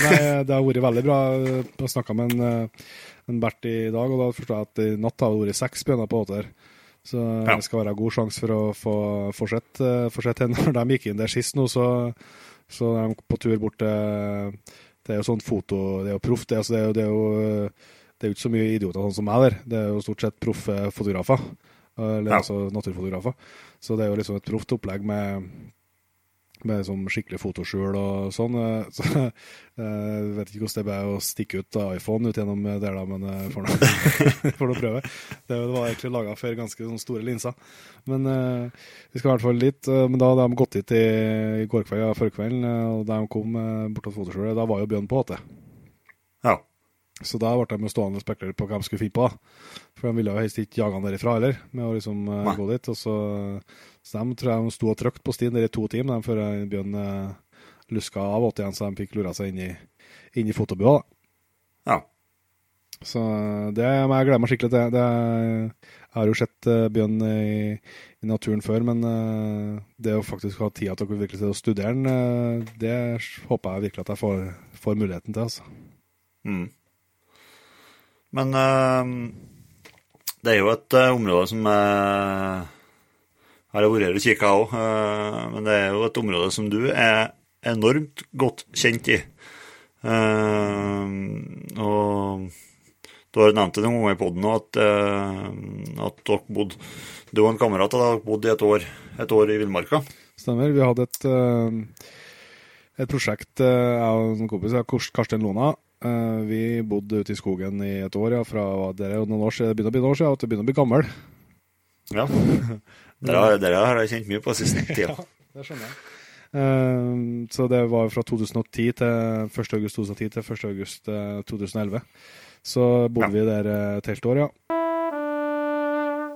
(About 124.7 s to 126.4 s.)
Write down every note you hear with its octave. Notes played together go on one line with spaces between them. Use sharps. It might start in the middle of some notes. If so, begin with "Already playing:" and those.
Already playing: E4
D4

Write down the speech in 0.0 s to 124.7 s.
Nei, det har vært veldig bra. Jeg snakka med en, eh, en Bert i dag, og da forstår jeg at i natt har det vært seks bjørner på åter. Så Ja. det skal være god sjanse for å få fortsette eh, fortsette Når de gikk inn der sist nå, så, så er de på tur bort til Det er jo sånn foto Det er jo proff. Det, altså, det, det, er jo, det er jo ikke så mye idioter sånn som meg der. Det er jo stort sett proffe fotografer. Eller Ja. altså naturfotografer. Så det er jo liksom et proft opplegg med med sånn skikkelig fotoskjul og sånn. eh, Så jeg vet ikke hvordan det ble å stikke ut iPhone ut gjennom der, da, men eh, får nå prøve. Det var egentlig laga for ganske sånn store linser. Men eh, vi skal i hvert fall dit. eh, Men da hadde de gått hit i, går kveld, ja, forrige kvelden, eh, og da de kom bort til fotoskjulet, da var jo Bjørn på åte. Så da ble de stående og spekulere på hva de skulle finne på. For de ville jo helst ikke jage han derifra heller, med å liksom Nei. gå dit. Og så, så de tror jeg de sto og trykte på stien der i to timer de, før Bjørn uh, luska av åtte igjen, så de fikk lura seg inn i, inn i fotobua. ja. Så eh, det må jeg glede meg skikkelig til. Det, jeg har jo sett uh, bjørn i, i naturen før, men uh, det å faktisk ha tida til å virkelig til å studere den, uh, det håper jeg virkelig at jeg får, får muligheten til. altså. Mm. Men eh, det er jo et eh, område som uh, har jeg vært og kikka òg, men det er jo et område som du er enormt godt kjent i. Og du har nevnt det noen ganger i poden at, at dere bodde Du og en kamerat hadde bodd i et år, et år i villmarka. Stemmer. Vi hadde et, et prosjekt, jeg og en kompis, Karsten Lona. Eh, Vi bodde ute i skogen i et år, ja, fra er jo noen år siden, det begynner å bli noen år siden, at du begynner å bli gammel. Ja. Dere har, dere har jeg kjent mye på siste tida. det skjønner jeg. Uh, så det var fra 2010 til 1. august 2010 til 1. august eh, 2011. Så bodde Ja. vi der eh, et helt år, ja.